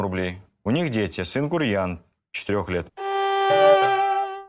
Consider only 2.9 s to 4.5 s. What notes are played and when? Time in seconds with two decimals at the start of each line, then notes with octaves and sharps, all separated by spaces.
3.02 G4
3.50 D3 E3 D4
3.82 E5 F5 G5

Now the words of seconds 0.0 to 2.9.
рублей. У них дети, сын Гурьян, 4 лет,